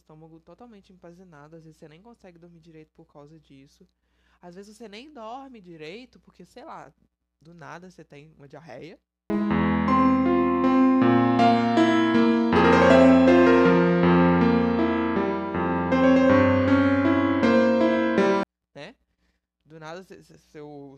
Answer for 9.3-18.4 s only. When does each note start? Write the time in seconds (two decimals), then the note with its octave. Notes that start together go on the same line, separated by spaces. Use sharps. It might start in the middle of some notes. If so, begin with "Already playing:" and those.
Already playing: G#3 E4
9.50 E2
9.88 C4 C6
10.26 F4
10.64 C4
11.01 A#2
11.39 A#3 F5
11.77 E4
12.14 A#3
12.52 F2 G#4
12.64 A#4
12.73 C5
12.82 C#5
12.90 C4 E5
13.27 F4 C5
13.47 A#4
13.65 F3 A#4
14.03 F2
14.41 A#3
14.79 E4
15.16 G3
15.54 F2
15.92 C4 C5
16.04 C#5
16.16 C5
16.29 G2
16.68 C#4
17.05 E4
17.43 A#3 C5
17.81 E4
18.18 G3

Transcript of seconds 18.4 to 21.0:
né? Do nada seu,